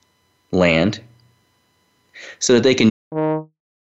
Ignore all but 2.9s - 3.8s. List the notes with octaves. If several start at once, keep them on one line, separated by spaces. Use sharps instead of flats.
D#3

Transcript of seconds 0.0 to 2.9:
land so that they can